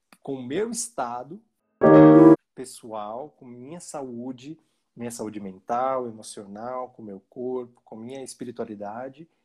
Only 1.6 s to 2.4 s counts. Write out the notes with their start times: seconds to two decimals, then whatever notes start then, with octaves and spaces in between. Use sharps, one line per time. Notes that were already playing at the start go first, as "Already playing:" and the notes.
1.81 D#3 A#3 D#4 G4 C#5
2.14 E4